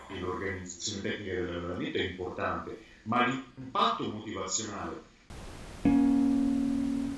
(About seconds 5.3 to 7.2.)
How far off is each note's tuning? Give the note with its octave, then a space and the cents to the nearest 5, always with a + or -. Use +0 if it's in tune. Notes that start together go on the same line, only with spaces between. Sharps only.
A#3 +25 C#4 +0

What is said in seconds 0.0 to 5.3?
e l'organizzazione tecnica dell'allenamento è importante, ma l'impatto motivazionale